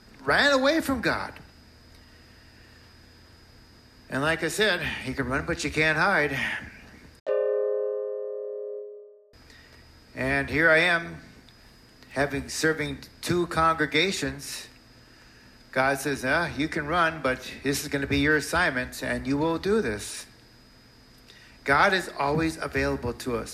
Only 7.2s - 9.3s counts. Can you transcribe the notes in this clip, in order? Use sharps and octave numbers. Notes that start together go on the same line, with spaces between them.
G#4 C5 D5 D#5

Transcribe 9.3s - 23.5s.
And here I am, having serving two congregations. God says, ah, you can run, but this is going to be your assignment, and you will do this. God is always available to us.